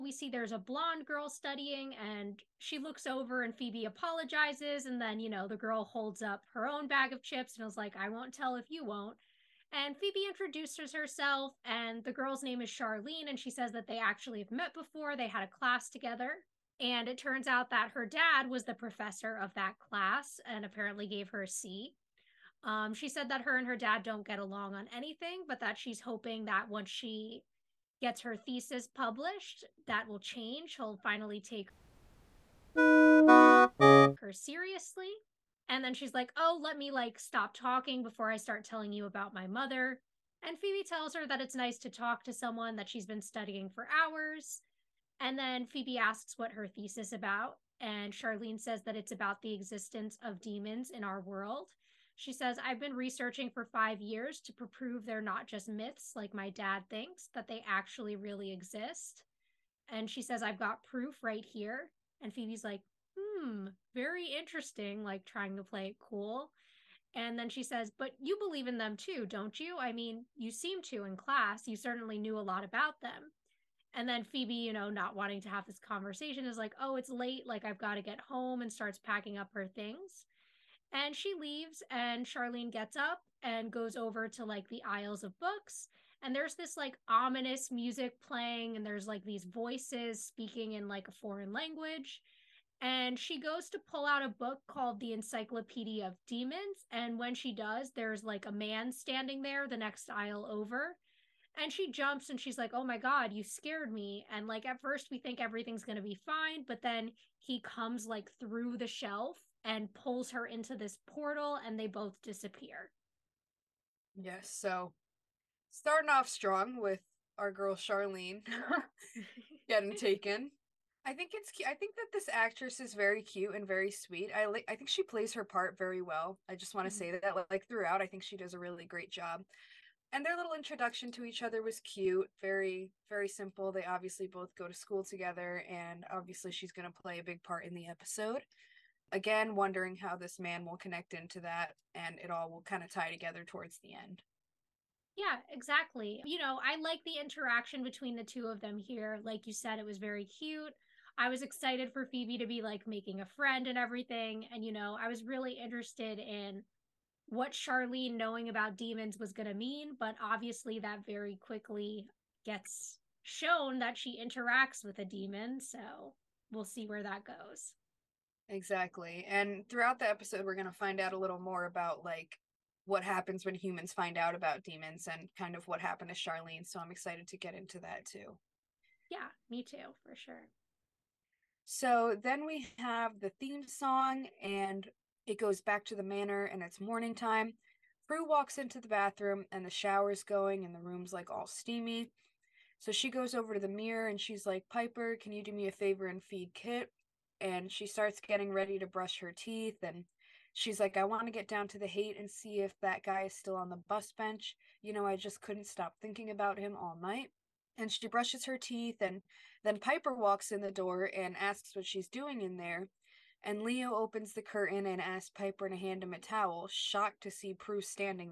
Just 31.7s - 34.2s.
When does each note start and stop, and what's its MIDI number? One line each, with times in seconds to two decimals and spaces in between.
32.77 33.58 63
32.77 33.20 71
33.28 33.64 59
33.28 33.64 66
33.28 33.64 71
33.81 34.06 49
33.81 34.05 68
33.81 34.05 75
33.81 34.05 86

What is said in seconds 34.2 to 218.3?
her seriously. And then she's like, Oh, let me like stop talking before I start telling you about my mother. And Phoebe tells her that it's nice to talk to someone that she's been studying for hours. And then Phoebe asks what her thesis about. And Charlene says that it's about the existence of demons in our world. She says, I've been researching for five years to prove they're not just myths like my dad thinks, that they actually really exist. And she says, I've got proof right here. And Phoebe's like, hmm, very interesting, like trying to play it cool. And then she says, But you believe in them too, don't you? I mean, you seem to in class. You certainly knew a lot about them. And then Phoebe, you know, not wanting to have this conversation is like, Oh, it's late. Like, I've got to get home and starts packing up her things. And she leaves, and Charlene gets up and goes over to like the aisles of books. And there's this like ominous music playing, and there's like these voices speaking in like a foreign language. And she goes to pull out a book called the encyclopedia of demons. And when she does there's like a man standing there the next aisle over. And she jumps and she's like oh my god you scared me. And like at first we think everything's going to be fine but then he comes like through the shelf and pulls her into this portal and they both disappear. Yes so starting off strong with our girl charlene getting taken I think it's cute. I think that this actress is very cute and very sweet. I like I think she plays her part very well. I just want to mm-hmm. say that like, like throughout I think she does a really great job. And their little introduction to each other was cute, very very simple. They obviously both go to school together and obviously she's going to play a big part in the episode. Again, wondering how this man will connect into that and it all will kind of tie together towards the end. Yeah, exactly. You know, I like the interaction between the two of them here. Like you said, it was very cute. I was excited for Phoebe to be like making a friend and everything. And, you know, I was really interested in what Charlene knowing about demons was going to mean. But obviously, that very quickly gets shown that she interacts with a demon. So we'll see where that goes. Exactly. And throughout the episode, we're going to find out a little more about like what happens when humans find out about demons and kind of what happened to Charlene. So I'm excited to get into that too. Yeah, me too, for sure. So then we have the theme song, and it goes back to the manor, and it's morning time. Prue walks into the bathroom, and the shower's going, and the room's like all steamy. So she goes over to the mirror and she's like, Piper, can you do me a favor and feed Kit? And she starts getting ready to brush her teeth. And she's like, I want to get down to the Haight and see if that guy is still on the bus bench. You know, I just couldn't stop thinking about him all night and she brushes her teeth and then Piper walks in the door and asks what she's doing in there. And Leo opens the curtain and asks Piper to hand him a towel, shocked to see Prue standing